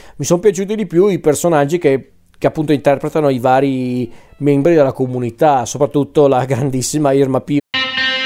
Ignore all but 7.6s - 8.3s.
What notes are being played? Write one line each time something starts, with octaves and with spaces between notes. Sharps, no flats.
C4
C4